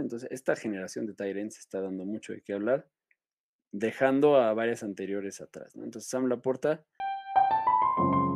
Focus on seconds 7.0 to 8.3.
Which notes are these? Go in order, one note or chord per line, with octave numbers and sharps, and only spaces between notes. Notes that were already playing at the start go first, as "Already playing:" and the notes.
Already playing: G5
G5
A5
B5
C6
F#2 C#3 F3 G#3 C4 C6
C6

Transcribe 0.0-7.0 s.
Entonces, esta generación de Tyrants está dando mucho de qué hablar, dejando a varias anteriores atrás. Entonces, Sam Laporta,